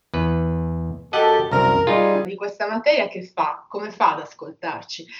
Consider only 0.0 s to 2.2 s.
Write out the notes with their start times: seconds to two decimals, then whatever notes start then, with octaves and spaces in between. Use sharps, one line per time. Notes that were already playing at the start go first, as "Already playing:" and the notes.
0.14 E2 B4
1.13 F#2 G4 A4 D#5 F#5
1.52 C2 F#2 A#4
1.87 G3 D#4 F4 G#4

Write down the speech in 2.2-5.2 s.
di questa materia che fa? Come fa ad ascoltarci?